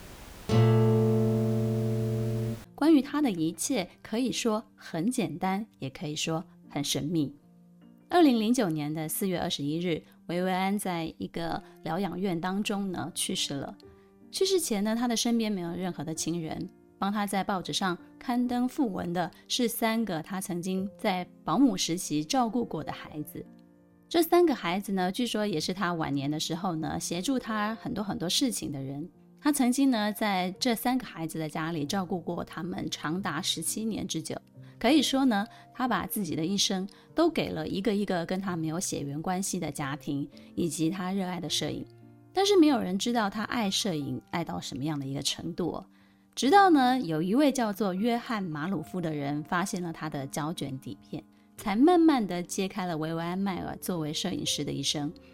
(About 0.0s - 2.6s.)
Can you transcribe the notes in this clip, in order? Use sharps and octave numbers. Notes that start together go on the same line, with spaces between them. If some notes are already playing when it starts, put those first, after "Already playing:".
A#2 A3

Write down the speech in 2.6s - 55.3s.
关于他的一切，可以说很简单，也可以说。很神秘。二零零九年的四月二十一日，维维安在一个疗养院当中呢去世了。去世前呢，他的身边没有任何的亲人。帮他在报纸上刊登讣文的是三个他曾经在保姆时期照顾过的孩子。这三个孩子呢，据说也是他晚年的时候呢协助他很多很多事情的人。他曾经呢在这三个孩子的家里照顾过他们长达十七年之久。可以说呢，他把自己的一生都给了一个一个跟他没有血缘关系的家庭，以及他热爱的摄影。但是没有人知道他爱摄影爱到什么样的一个程度哦。直到呢，有一位叫做约翰马鲁夫的人发现了他的胶卷底片，才慢慢的揭开了维维安迈尔作为摄影师的一生。